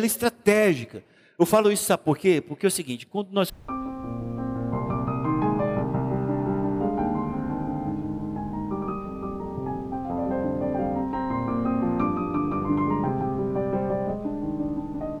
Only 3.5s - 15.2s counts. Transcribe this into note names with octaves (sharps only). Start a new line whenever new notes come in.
C4 D6
C4
A#2
A#2
C4
A#2
C2 C6
C2 D6
C2 D#6
D#3 C6
G#3 G#5
D#3 D5
C2
C2
G3
D4
G3
D4
G#3 F5
D#2 G5
D3 C6
C4
D#2
D3
G#2
G#2
G#2
G#2 G#5
G#2 A#5
G3 D6
D6
G3 D#6
F2
G3 D6
F2 A#5
C3
G#5
C3
C4 G5
F5
F2
D5
G3 C5
D3
F2 D5
G5
G3 F5
C4 A#5
C4 A#5
A#2 C6
A#2 D6
C4 D#6
F3
G2 D6
G2 D#6
D3 D6
G2 D6
C6
D3
C6
G#3 A#5
C3 G5
C3 G5
G3
G3 D5
G3 C5
G3 D5
G#3 D#5
D4
D#3
D4
D4
D4
D#5